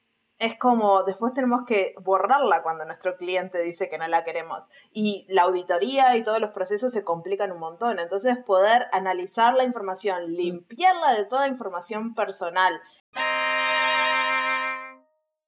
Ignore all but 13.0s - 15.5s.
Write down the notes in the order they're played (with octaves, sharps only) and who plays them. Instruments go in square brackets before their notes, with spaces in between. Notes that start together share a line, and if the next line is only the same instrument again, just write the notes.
[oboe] C4 [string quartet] D#5 A#5 G#6